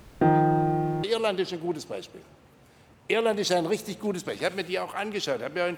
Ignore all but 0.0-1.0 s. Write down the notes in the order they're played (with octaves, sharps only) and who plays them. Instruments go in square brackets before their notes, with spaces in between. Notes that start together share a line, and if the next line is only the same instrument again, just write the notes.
[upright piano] D#3 F3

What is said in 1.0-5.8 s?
Irland ist ein gutes Beispiel. Irland ist ein richtig gutes Beispiel. Ich habe mir die auch angeschaut, habe mir auch in